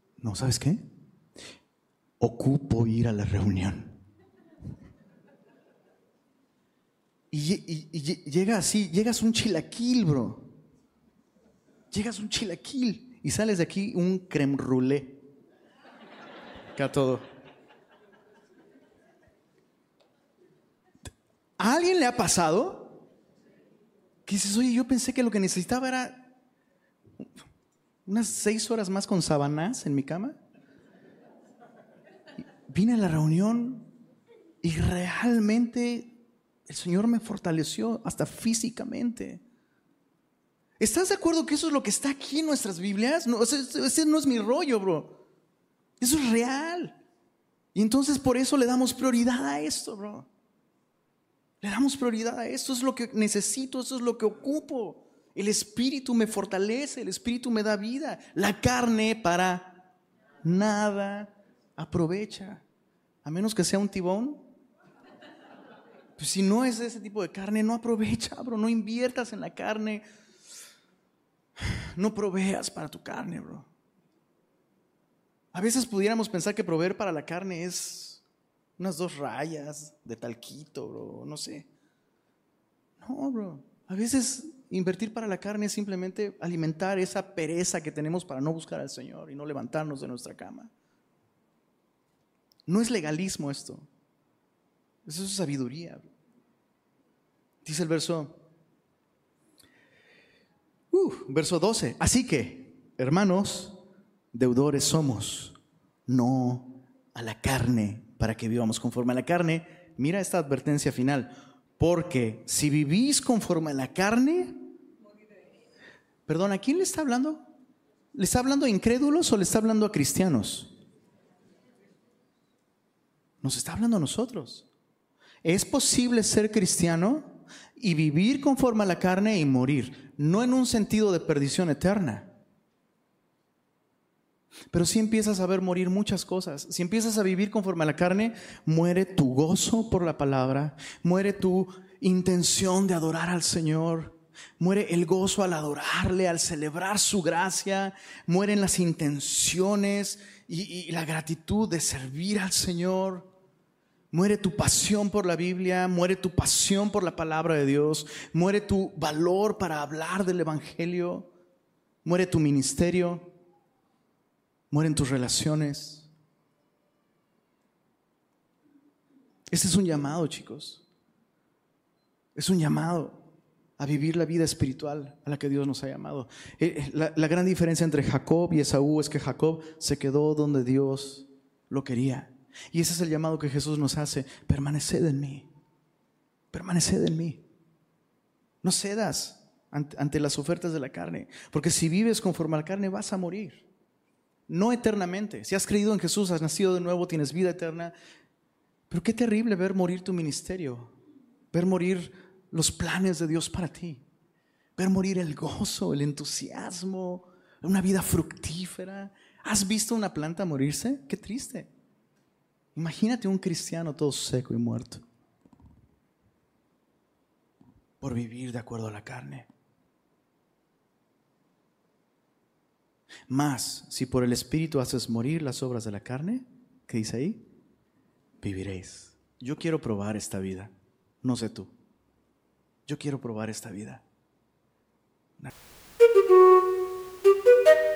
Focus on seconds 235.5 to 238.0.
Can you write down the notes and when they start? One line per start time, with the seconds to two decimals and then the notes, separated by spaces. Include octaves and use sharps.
236.00 A#4
236.15 G4
236.29 F#4
237.25 G4
237.46 B4
237.66 D#5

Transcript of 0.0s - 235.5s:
no, ¿sabes qué? Ocupo ir a la reunión. Y, llega así, llegas un chilaquil, bro. Llegas un chilaquil y sales de aquí un creme roulé. Acá todo. ¿A alguien le ha pasado? Que dices, oye, yo pensé que lo que necesitaba era unas seis horas más con sabanás en mi cama. Vine a la reunión y realmente el Señor me fortaleció hasta físicamente. ¿Estás de acuerdo que eso es lo que está aquí en nuestras Biblias? No, ese no es mi rollo, bro. Eso es real. Y entonces por eso le damos prioridad a esto, bro. Le damos prioridad a esto, es lo que necesito, eso es lo que ocupo. El Espíritu me fortalece, el Espíritu me da vida. La carne para nada aprovecha, a menos que sea un tibón. Pues si no es ese tipo de carne, no aprovecha, bro. No inviertas en la carne. No proveas para tu carne, bro. A veces pudiéramos pensar que proveer para la carne es unas dos rayas de talquito, bro, no sé. No, bro. A veces invertir para la carne es simplemente alimentar esa pereza que tenemos para no buscar al Señor y no levantarnos de nuestra cama. No es legalismo esto. Eso es sabiduría. Dice el verso, uh, verso 12. Así que, hermanos, deudores somos, no a la carne para que vivamos conforme a la carne, mira esta advertencia final. Porque si vivís conforme a la carne, perdón, ¿a quién le está hablando? ¿Le está hablando a incrédulos o le está hablando a cristianos? Nos está hablando a nosotros. Es posible ser cristiano y vivir conforme a la carne y morir, no en un sentido de perdición eterna, Pero si empiezas a ver morir muchas cosas, si empiezas a vivir conforme a la carne, muere tu gozo por la palabra, muere tu intención de adorar al Señor, muere el gozo al adorarle, al celebrar su gracia, mueren las intenciones y, y la gratitud de servir al Señor. Muere tu pasión por la Biblia, muere tu pasión por la palabra de Dios, muere tu valor para hablar del Evangelio, muere tu ministerio, mueren tus relaciones. Este es un llamado, chicos. Es un llamado a vivir la vida espiritual a la que Dios nos ha llamado. Eh, eh, la, gran diferencia entre Jacob y Esaú es que Jacob se quedó donde Dios lo quería. Y ese es el llamado que Jesús nos hace. Permaneced en mí. Permaneced en mí. No cedas ante, las ofertas de la carne. Porque si vives conforme a la carne vas a morir. No eternamente. Si has creído en Jesús, has nacido de nuevo, tienes vida eterna. Pero qué terrible ver morir tu ministerio. Ver morir los planes de Dios para ti. Ver morir el gozo, el entusiasmo, una vida fructífera. ¿Has visto una planta morirse? Qué triste. Imagínate un cristiano todo seco y muerto por vivir de acuerdo a la carne. Más, si por el Espíritu haces morir las obras de la carne, ¿qué dice ahí? Viviréis. Yo quiero probar esta vida, no sé tú. Yo quiero probar esta vida. Una